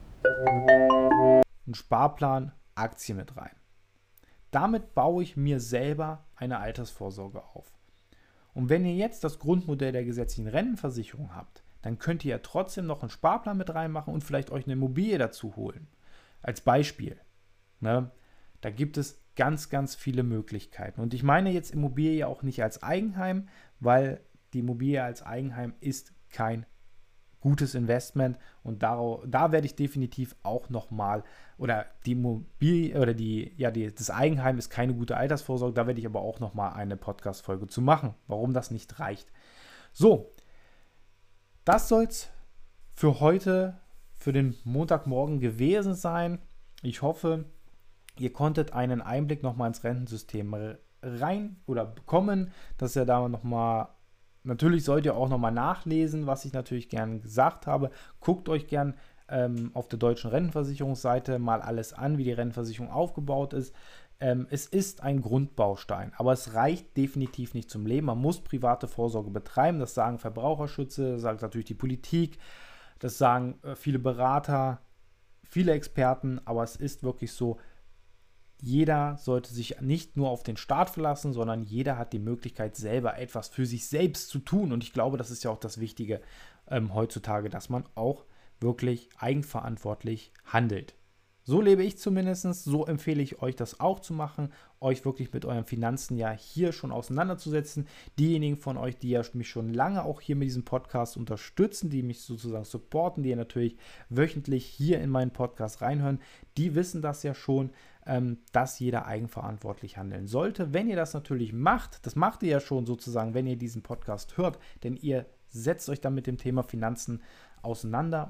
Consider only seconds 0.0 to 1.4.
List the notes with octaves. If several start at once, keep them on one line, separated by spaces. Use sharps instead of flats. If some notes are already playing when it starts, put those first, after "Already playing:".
C3 C5
C3
B2 G5
C3
E5
C6
C3 D#4